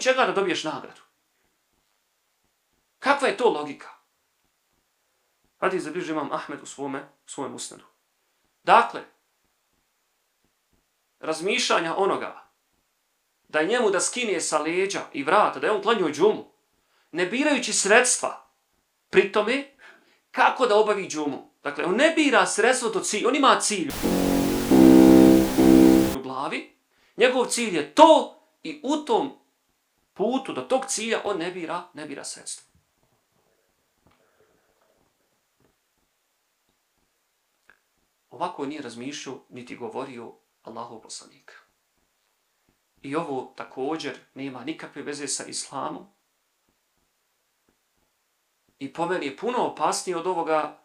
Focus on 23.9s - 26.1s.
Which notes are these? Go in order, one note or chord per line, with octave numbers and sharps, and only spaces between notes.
F#1
C2
C2